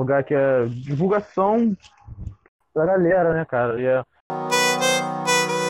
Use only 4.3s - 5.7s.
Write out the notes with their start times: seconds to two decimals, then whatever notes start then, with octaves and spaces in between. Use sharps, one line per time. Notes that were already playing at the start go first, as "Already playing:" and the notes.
Already playing: D#3 F#3 B3
4.51 B4
4.81 C5
5.27 B4
5.50 B4